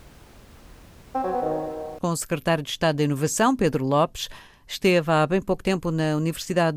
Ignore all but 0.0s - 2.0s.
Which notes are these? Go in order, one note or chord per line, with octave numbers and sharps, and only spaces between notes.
C4
F#3
B3
D#3